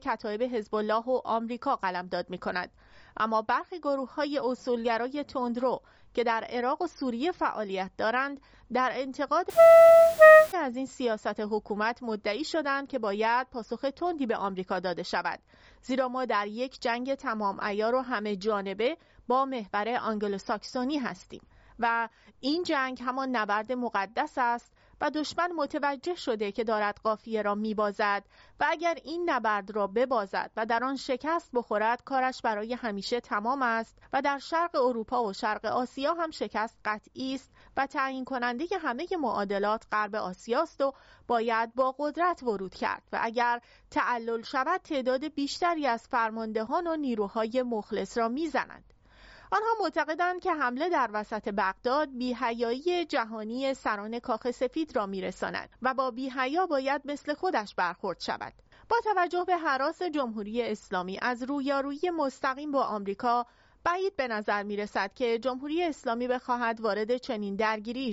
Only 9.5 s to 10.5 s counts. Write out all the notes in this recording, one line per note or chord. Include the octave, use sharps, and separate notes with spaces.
E5
D#5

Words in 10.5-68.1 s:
از این سیاست حکومت مدعی شدند که باید پاسخ تندی به آمریکا داده شود. زیرا ما در یک جنگ تمام ایار و همه جانبه با محور آنگلوساکسونی هستیم. و این جنگ همان نبرد مقدس است و دشمن متوجه شده که دارد قافیه را میبازد و اگر این نبرد را ببازد و در آن شکست بخورد کارش برای همیشه تمام است و در شرق اروپا و شرق آسیا هم شکست قطعی است و تعیین کننده همه معادلات غرب آسیاست و باید با قدرت ورود کرد و اگر تعلل شود تعداد بیشتری از فرماندهان و نیروهای مخلص را می‌زنند. آنها معتقدند که حمله در وسط بغداد بیهیایی جهانی سران کاخ سفید را میرساند و با بیهیا باید مثل خودش برخورد شود با توجه به حراس جمهوری اسلامی از رویارویی مستقیم با آمریکا بعید به نظر می رسد که جمهوری اسلامی بخواهد وارد چنین درگیری